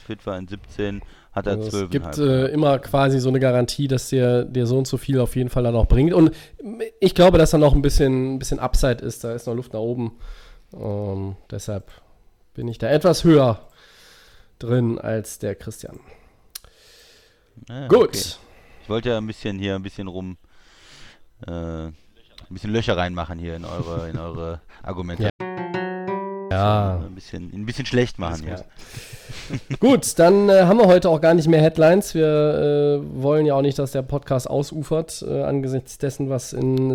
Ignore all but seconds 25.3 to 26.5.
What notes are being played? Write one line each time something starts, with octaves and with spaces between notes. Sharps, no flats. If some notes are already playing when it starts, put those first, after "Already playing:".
F#3
F3
F#3
G3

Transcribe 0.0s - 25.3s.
fit war, in 17 hat er also 12,5. Es gibt äh, immer quasi so eine Garantie, dass der, der so und so viel auf jeden Fall dann auch bringt. Und ich glaube, dass da noch ein bisschen, ein bisschen Upside ist. Da ist noch Luft nach oben. Ähm, deshalb bin ich da etwas höher drin als der Christian. Ah, Gut. Okay. Ich wollte ja ein bisschen hier ein bisschen rum äh, ein bisschen Löcher reinmachen hier in eure, in eure Argumentation.